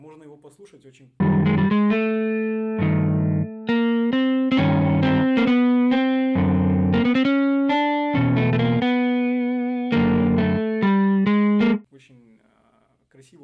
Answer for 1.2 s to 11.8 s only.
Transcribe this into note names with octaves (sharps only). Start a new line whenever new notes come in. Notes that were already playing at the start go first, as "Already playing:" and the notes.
Already playing: F#2 D#3 G3
G#3
G3
G#3
A3
G2 D#3
A#3
C4
C4
G2 D#3 C#4
C4
A#3
B3
C4
F#2 D3
A#3
B3
C4
C#4
D4
E2 B2 C#4
A3
A3
A#3
B3
F#2 D3 A#3
A3
G3
G#3
A#3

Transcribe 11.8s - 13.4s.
очень а, красиво